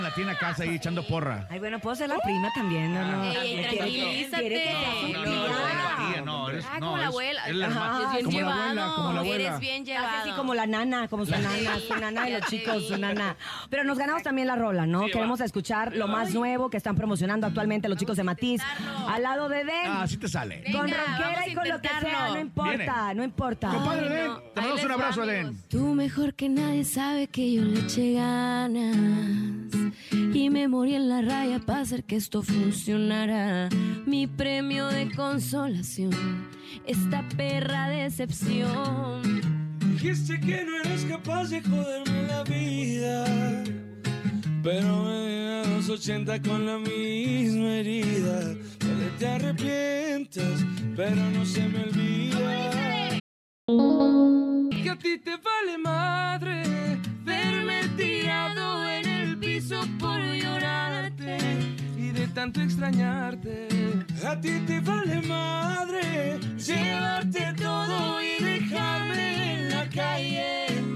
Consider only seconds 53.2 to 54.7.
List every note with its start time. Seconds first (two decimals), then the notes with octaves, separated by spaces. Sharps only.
53.68 A#3
53.79 C#4
53.90 D#4
54.00 C#4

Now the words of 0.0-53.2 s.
La tía en la casa ahí echando porra. Ay, bueno, puedo ser la prima también, ¿no? no. Ey, ey, Quiere que- tranquilízate. quiere que No, no, no, Tía, no, eres, Ah, no, como la abuela. la Eres bien como la abuela, como la abuela. Eres bien llevado. así como la nana, como su nana, su nana de los chicos, su nana. Pero nos ganamos también la rola, ¿no? Queremos escuchar lo más nuevo que están promocionando actualmente los chicos de Matiz. Al lado de Den. Ah, sí te sale. con Venga, rockera vamos a y con lo que sea, no importa, no importa. Compadre, Den, te les un abrazo. Den. Tú mejor que nadie sabe que yo le eché ganas y me morí en la raya para hacer que esto funcionara. Mi premio de consolación, esta perra decepción. Dijiste que no eres capaz de joderme la vida. Pero me a los 80 con la misma herida. Donde te arrepientas, pero no se me olvida.